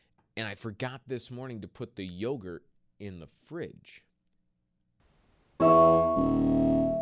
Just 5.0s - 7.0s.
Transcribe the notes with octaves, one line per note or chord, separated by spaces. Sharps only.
E2 C#5 E5
D#1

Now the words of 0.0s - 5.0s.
And I forgot this morning to put the yogurt in the fridge.